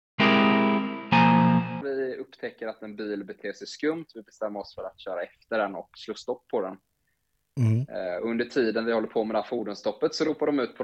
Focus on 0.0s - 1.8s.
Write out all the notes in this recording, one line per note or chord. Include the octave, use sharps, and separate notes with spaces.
G#3 C4 E4 G4 G#4 A#4
B1 F3 A#3 C5 G#5 A#5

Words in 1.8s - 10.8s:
Vi upptäcker att en bil beter sig skumt. Vi bestämmer oss för att köra efter den och slå stopp på den. Mm. Eh, under tiden vi håller på med det här fordonsstoppet så ropar de ut på